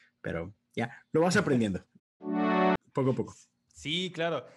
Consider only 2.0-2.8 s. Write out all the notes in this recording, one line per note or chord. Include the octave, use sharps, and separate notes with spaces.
F#3 A3 D4 F#4